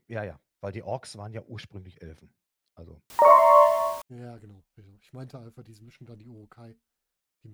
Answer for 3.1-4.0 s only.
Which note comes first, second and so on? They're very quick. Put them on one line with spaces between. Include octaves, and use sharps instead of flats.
A#5 D5 C#6 E5 C6